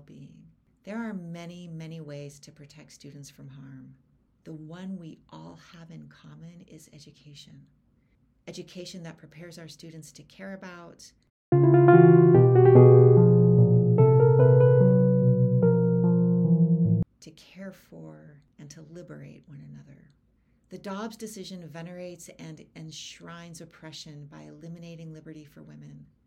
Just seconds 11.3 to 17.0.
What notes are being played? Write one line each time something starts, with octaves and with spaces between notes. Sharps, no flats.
C#3 F4
E4
F4
F4
E3 F#4
B2 G4
F#4
G4
B2 G#4
F3
A#2
C3 A4
A#4
C3 B4
B4
F#3
B2
F3 A#4
F3
E3
A2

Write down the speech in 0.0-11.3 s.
being. There are many, many ways to protect students from harm the one we all have in common is education. Education that prepares our students to care about,